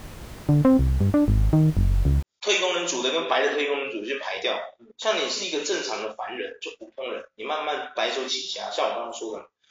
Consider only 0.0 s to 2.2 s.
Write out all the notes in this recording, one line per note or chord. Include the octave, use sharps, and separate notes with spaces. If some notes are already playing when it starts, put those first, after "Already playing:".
D3
C4
C2
G2
D4
G#1
D#3
F#1
C#2